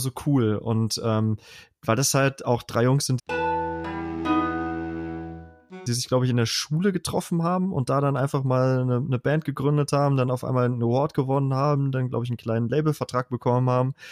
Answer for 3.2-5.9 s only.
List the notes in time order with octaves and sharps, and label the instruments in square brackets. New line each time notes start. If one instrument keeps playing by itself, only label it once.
[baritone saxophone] E2 [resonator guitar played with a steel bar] B4 A5
[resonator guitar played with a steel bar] G3
B3 D#4
[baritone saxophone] F#3